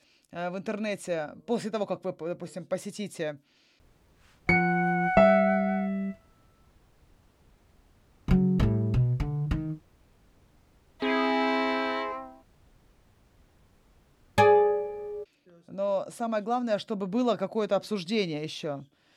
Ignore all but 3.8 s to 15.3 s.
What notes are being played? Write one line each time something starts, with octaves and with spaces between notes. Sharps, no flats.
F3 F#5 C#7
G3 E5
C#3 F#3
A2 G3
B2
D3
D#3
C4 E4 G#4
G#4 D5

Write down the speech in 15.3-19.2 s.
Но самое главное, чтобы было какое-то обсуждение еще.